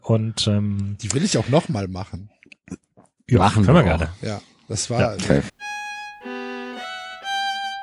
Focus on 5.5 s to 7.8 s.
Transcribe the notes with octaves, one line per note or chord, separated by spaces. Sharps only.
G#5
B3 G4
E5 F#5
G5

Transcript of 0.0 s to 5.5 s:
und ähm, Die will ich auch noch mal machen. Ja, Machen können wir wir gerne. Ja, das war, okay.